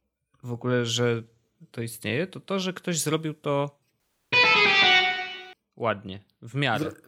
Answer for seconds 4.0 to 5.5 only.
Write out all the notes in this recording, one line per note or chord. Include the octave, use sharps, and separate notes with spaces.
B4
A4
G#4
G4
F#4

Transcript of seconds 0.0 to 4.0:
w ogóle, że to istnieje, to to, że ktoś zrobił to